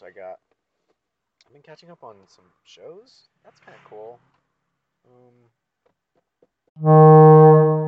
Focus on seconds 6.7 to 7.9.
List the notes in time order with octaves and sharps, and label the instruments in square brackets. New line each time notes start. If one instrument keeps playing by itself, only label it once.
[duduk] D#3